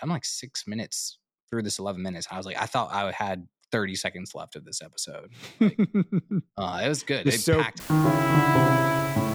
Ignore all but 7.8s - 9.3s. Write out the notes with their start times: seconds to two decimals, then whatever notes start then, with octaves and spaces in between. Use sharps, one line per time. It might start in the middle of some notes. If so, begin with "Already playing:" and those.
7.90 D#3
8.04 C#3 E4
8.30 D#3
8.34 D3
8.55 C3
8.66 C#3
9.16 A2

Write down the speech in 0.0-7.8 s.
I'm like six minutes through this 11 minutes. I was like, I thought I had 30 seconds left of this episode. Like, uh, it was good. It's it so packed